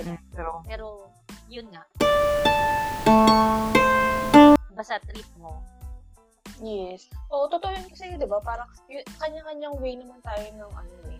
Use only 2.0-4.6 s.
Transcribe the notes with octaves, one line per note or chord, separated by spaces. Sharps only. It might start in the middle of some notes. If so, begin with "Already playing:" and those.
D5
A5
A3
C#6
C5
D4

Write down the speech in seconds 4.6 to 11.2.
Basta treat mo. Yes. Oo, totoo yun kasi, di ba, parang y- kanya-kanyang way naman tayo ng ano eh,